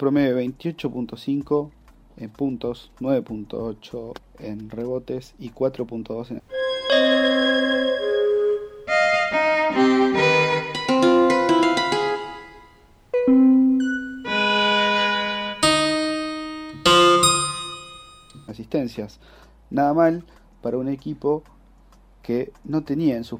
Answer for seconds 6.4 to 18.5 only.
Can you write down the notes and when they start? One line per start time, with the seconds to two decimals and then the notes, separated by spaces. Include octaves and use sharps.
6.53 C5 G#6
6.90 C4 C#5 D#5
7.99 G#4
8.89 D#5 F5
9.31 D#4
9.72 C4 G4
10.15 D#3 B4
10.75 B5
10.88 C4
11.02 F4
11.30 B4
11.49 E4
11.63 F5
11.77 B5
11.92 G#4
13.14 B4
13.27 C4
13.80 F#6
14.27 G#3 B4
15.63 D#4
16.86 F3
17.23 D#6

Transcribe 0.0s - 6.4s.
promedio de 28.5 en puntos, 9.8 en rebotes y 4.2 en